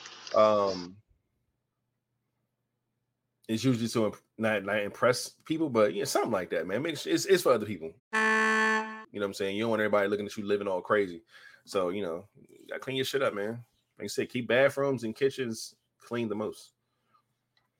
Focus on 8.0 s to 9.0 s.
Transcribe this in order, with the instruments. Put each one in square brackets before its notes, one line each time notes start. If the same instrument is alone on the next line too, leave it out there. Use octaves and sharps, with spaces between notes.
[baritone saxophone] A3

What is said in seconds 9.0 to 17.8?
You know what I'm saying? You don't want everybody looking at you living all crazy. So you know, you gotta clean your shit up, man. Like I said, keep bathrooms and kitchens clean the most.